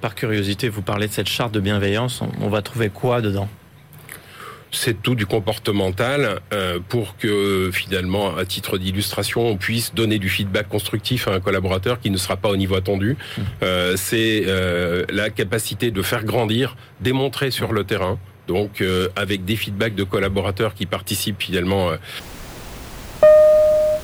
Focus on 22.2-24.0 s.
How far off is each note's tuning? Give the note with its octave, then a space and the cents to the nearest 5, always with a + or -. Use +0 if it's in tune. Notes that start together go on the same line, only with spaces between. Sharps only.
D#5 -25